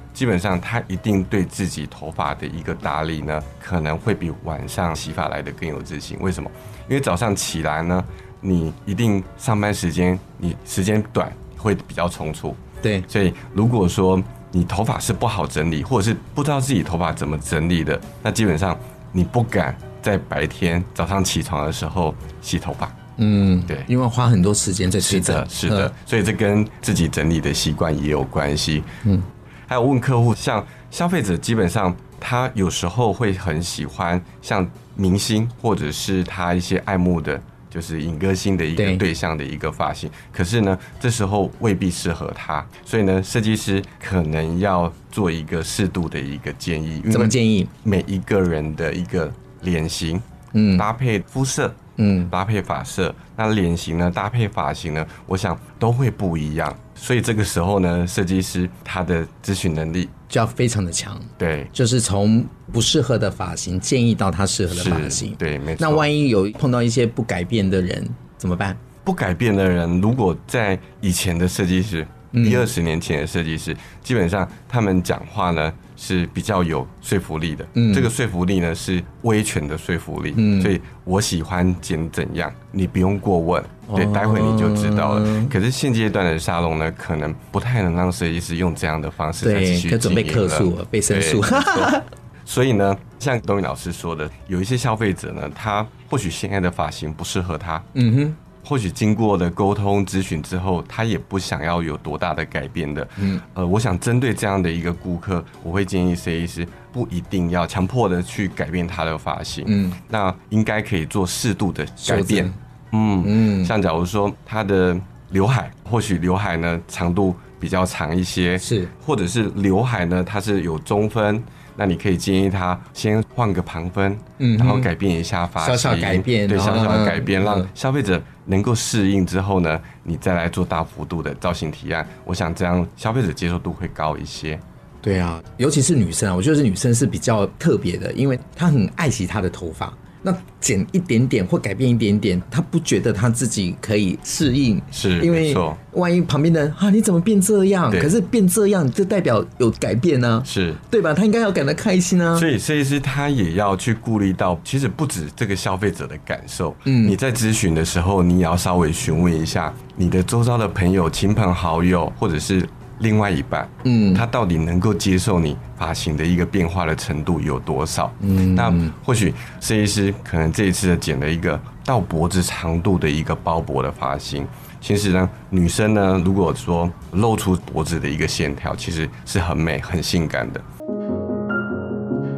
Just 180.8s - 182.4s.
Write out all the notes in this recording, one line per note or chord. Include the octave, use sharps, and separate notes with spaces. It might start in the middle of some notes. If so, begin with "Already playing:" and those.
Already playing: D#4
G#3
F#2
G#3
G#3 F6
F#2
G#3
C#3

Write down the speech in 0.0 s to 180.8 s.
基本上他一定对自己头发的一个打理呢，可能会比晚上洗发来的更有自信。为什么？因为早上起来呢，你一定上班时间你时间短，会比较匆促。对，所以如果说你头发是不好整理，或者是不知道自己头发怎么整理的，那基本上你不敢。在白天早上起床的时候洗头发，嗯，对，因为花很多时间在洗的，是的，所以这跟自己整理的习惯也有关系。嗯，还有问客户，像消费者基本上他有时候会很喜欢像明星或者是他一些爱慕的，就是影歌星的一个对象的一个发型，可是呢，这时候未必适合他，所以呢，设计师可能要做一个适度的一个建议。怎么建议？每一个人的一个。脸型，嗯，搭配肤色，嗯，搭配发色，那脸型呢，搭配发型呢，我想都会不一样。所以这个时候呢，设计师他的咨询能力就要非常的强。对，就是从不适合的发型建议到他适合的发型。对，没错。那万一有碰到一些不改变的人怎么办？不改变的人，如果在以前的设计师。一二十年前的设计师，基本上他们讲话呢是比较有说服力的。嗯，这个说服力呢是威权的说服力。嗯，所以我喜欢剪怎样，你不用过问，对，待会你就知道了。可是现阶段的沙龙呢，可能不太能让设计师用这样的方式再继续准备客诉、被申诉。所以呢，像东宇老师说的，有一些消费者呢，他或许现在的发型不适合他，嗯哼，或许经过的沟通咨询之后，他也不想要有多大的改变的，嗯，呃，我想针对这样的一个顾客，我会建议设计师不一定要强迫的去改变他的发型，嗯，那应该可以做适度的改变，嗯。嗯，像假如说他的刘海，或许刘海呢长度比较长一些，是，或者是刘海呢它是有中分。那你可以建议他先换个旁分，嗯，然后改变一下发型，小小改变，对，小小的改变，嗯、让消费者能够适应之后呢，你再来做大幅度的造型提案，我想这样消费者接受度会高一些。对啊，尤其是女生啊，我觉得是女生是比较特别的，因为她很爱惜她的头发。那减一点点或改变一点点，他不觉得他自己可以适应，是因为万一旁边的人啊，你怎么变这样？可是变这样就代表有改变呢、啊，是对吧？他应该要感到开心啊。所以设计师他也要去顾虑到，其实不止这个消费者的感受。嗯，你在咨询的时候，你也要稍微询问一下你的周遭的朋友、亲朋好友，或者是。另外一半，嗯，他到底能够接受你发型的一个变化的程度有多少？嗯，那或许设计师可能这一次剪了一个到脖子长度的一个包脖的发型，其实呢，女生呢，如果说露出脖子的一个线条，其实是很美、很性感的。